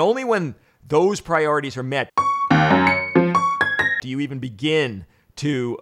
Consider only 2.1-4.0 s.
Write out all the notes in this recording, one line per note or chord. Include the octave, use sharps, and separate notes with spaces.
C#6
D#2
F#2
C#7
F3
C#6
G#6
A#6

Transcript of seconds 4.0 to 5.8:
do you even begin to